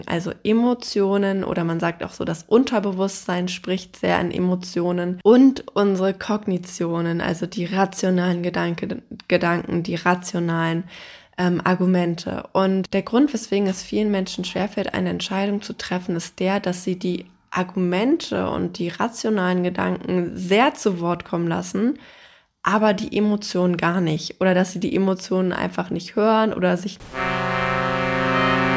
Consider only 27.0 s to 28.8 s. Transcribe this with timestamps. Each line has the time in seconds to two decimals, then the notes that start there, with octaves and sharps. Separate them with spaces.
27.12 C3 F#3 C4
28.33 D#5